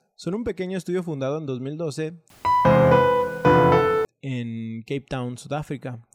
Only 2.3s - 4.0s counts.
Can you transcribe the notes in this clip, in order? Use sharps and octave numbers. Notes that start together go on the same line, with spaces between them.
B5
F1 E2 C3 G#3 C5
B4
F1 E2 D3 F3 B4
A4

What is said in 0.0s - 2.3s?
son un pequeño estudio fundado en 2012